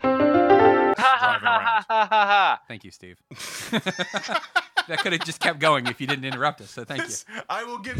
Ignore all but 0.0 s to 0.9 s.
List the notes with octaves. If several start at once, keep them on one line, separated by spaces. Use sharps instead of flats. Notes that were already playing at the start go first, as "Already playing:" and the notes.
C4
D4
F4
G4
A4
G4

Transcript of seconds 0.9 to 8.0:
driving around. thank you, Steve. that could have just kept going if you didn't interrupt us. So thank you. I will give